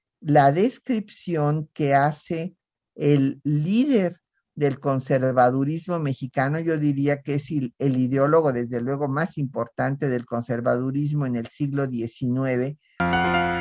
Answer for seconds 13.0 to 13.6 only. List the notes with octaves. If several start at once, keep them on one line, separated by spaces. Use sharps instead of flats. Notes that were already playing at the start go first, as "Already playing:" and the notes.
Already playing: F2 F5 F6
F#5 F#6
F3
F5 F6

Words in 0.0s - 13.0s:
la descripción que hace el líder del conservadurismo mexicano, yo diría que es el, ideólogo, desde luego, más importante del conservadurismo en el siglo XIX,